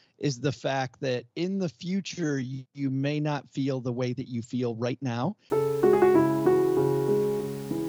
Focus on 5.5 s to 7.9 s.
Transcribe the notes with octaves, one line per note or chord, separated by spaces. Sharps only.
C#3 A4
G#3 F#4
G#4
F#4
C#3 E4
E3 F#4
C#3
G#3
C#3
E3